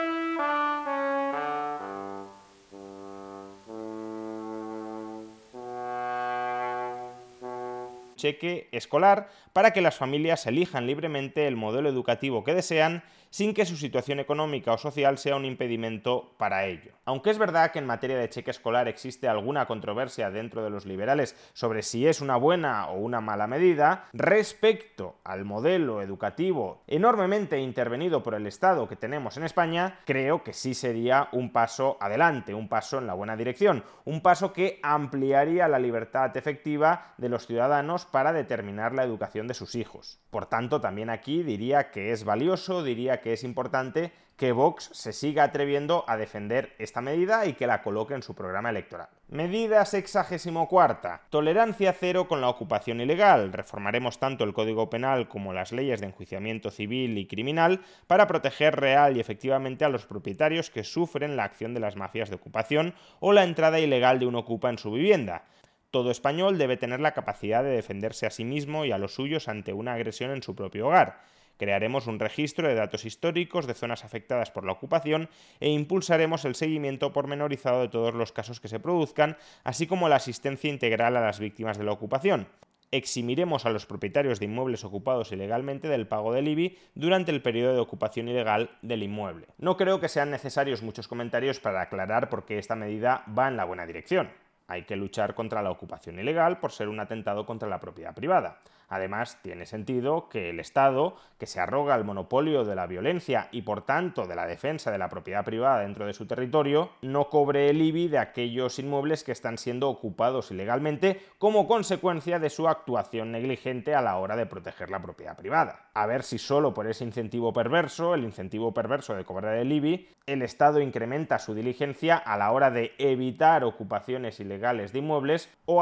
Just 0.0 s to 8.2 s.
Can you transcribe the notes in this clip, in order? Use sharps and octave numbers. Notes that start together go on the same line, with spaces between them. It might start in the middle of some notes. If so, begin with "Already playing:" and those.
Already playing: E4
D4
C#4
D3
G2
G2
A2
B2
B2